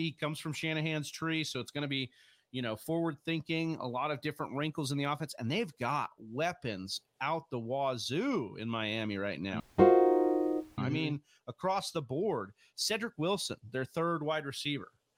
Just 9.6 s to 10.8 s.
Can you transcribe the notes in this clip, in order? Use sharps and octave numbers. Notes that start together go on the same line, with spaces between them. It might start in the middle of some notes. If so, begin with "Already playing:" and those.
D#4 F4 F#4 A#4 C5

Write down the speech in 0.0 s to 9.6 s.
He comes from Shanahan's tree, so it's going to be, you know, forward thinking, a lot of different wrinkles in the offense, and they've got weapons out the wazoo in Miami right now.